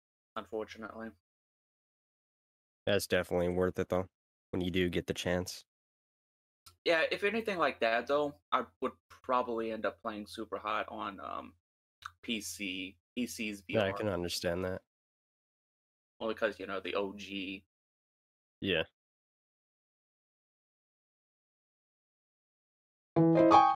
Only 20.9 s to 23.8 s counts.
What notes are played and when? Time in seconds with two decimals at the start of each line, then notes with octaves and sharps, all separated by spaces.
23.16 E3
23.35 E4 C5 D#5
23.51 G5 G#5 C#6 D#6